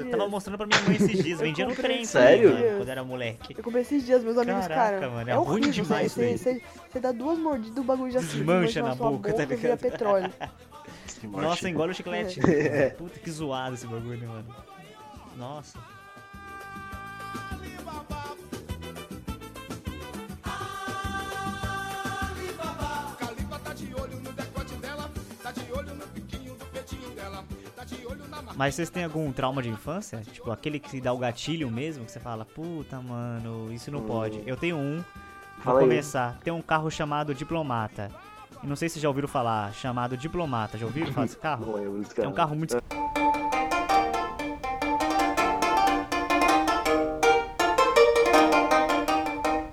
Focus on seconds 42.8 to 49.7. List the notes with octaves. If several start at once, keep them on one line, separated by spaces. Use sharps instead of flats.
D4
D4
D4
C4 D#4
D4 F4
C3 G3 A#3 D#4 G4
F4 A4
D4
C4
D4
C4 D#4
G4
D4 F4
D3 G3 A#3 F4 A4
F4 A4
G4
D4 F4
D4 F4
D4 F4
F4
D#4 G4
F4 A4
C3 D#3
G4 A#4
F4 A4
A4 C5
A#4 D5
A#4 D5
F4
D#3 G3 A#3 D#4 G4
D4 F4
C4 D#4
D4 F4
D#4 G4
D4
C4 D#4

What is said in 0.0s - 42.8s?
Eu tava mostrando pra minha mãe esses dias. Eu Vendia no trem, Sério? mano, quando era moleque. Eu comprei esses dias, meus amigos, Caraca, cara. mano, é é ruim horrível, demais você, isso você, você dá duas mordidas, o bagulho já se Desmancha na sua boca, tá ligado? petróleo. Nossa, engole o chiclete. É. Puta que zoado esse bagulho, mano. Nossa. Mas vocês têm algum trauma de infância? Tipo, aquele que dá o gatilho mesmo, que você fala, puta, mano, isso não pode. Eu tenho um. Vou Fala aí. começar. Tem um carro chamado Diplomata. E não sei se já ouviram falar, chamado Diplomata. Já ouviram falar desse carro? É cara. um carro muito Ah.